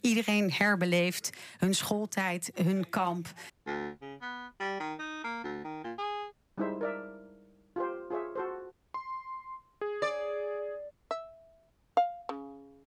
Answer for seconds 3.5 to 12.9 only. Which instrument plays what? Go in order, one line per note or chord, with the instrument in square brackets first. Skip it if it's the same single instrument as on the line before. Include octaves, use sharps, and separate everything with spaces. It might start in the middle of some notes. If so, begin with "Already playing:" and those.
[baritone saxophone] D2
C#3
B3
G3
D#3
D#4
A#3
D2
D#3
A#2
G#4
[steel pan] G3 G#3 D#4 E4 C5 E5
A#4 D5 E5
F4 G4 C5
F4 G#4 C#5 E5
F#4 A4 C5
[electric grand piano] C6
G#4
[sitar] D5
[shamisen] E5
F5
C#3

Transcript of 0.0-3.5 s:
Iedereen herbeleeft hun schooltijd, hun kamp,